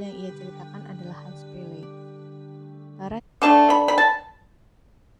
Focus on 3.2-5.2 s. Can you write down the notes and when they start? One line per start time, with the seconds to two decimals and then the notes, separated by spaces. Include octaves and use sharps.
3.42 D3 A3 D4 A5
3.70 B5
3.88 B5
3.98 A5